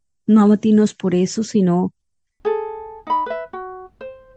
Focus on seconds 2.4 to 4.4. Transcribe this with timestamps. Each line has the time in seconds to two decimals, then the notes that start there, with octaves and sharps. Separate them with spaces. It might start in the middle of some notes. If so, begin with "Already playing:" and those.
2.45 G#4 A4
3.07 D#4 B5
3.26 B4 E5
3.53 F#4
4.01 C5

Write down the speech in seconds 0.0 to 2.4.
no abatirnos por eso, sino